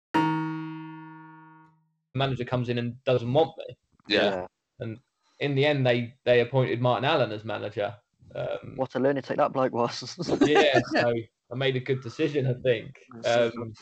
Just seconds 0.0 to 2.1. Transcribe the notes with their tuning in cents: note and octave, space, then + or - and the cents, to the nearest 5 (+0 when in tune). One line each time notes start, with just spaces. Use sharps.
D#3 +40 A#5 +0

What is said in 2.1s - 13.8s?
a manager comes in and doesn't want me? Yeah, And In the end, they they appointed Martin Allen as manager. Um, What a lunatic that bloke was. yeah, so I made a good decision, I think. Um,